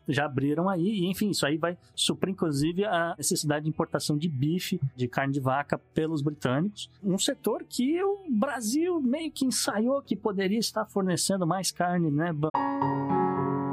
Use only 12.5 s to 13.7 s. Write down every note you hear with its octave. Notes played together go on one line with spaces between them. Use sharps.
C#4 A#5
C#3 A#5
F#3 G#5
C#3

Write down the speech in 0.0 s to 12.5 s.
Já abriram aí, e enfim, isso aí vai suprir inclusive a necessidade de importação de bife, de carne de vaca pelos britânicos. Um setor que o Brasil meio que ensaiou que poderia estar fornecendo mais carne né,